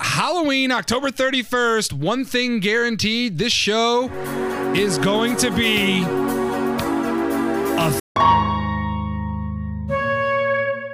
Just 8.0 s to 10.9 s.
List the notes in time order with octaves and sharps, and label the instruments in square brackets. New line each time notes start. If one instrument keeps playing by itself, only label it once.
[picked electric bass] D#2 G#2 [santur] A#5 C#6
[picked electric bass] A#2 [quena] C#5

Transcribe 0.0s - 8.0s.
Halloween, October 31st. One thing guaranteed this show is going to be a